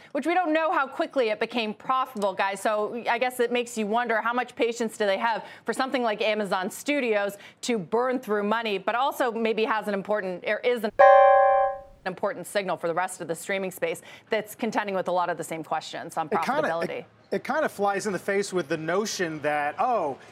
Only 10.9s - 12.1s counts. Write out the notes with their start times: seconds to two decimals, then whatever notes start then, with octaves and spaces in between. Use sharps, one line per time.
10.99 C#5 D5 G5 C6 A#6